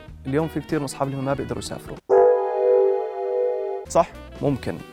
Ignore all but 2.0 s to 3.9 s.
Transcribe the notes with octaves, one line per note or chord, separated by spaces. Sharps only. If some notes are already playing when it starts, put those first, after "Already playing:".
G4 A4 B4 D#5 F5 G#5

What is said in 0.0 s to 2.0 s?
اليوم في كثير من أصحاب الهمم ما بيقدروا يسافروا.